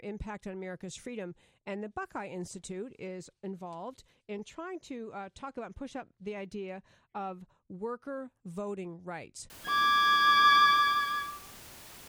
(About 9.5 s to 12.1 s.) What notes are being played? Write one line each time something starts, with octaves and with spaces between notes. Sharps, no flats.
D6 G#6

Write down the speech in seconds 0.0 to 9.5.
impact on America's freedom, and the Buckeye Institute is involved in trying to uh, talk about and push up the idea of worker voting rights.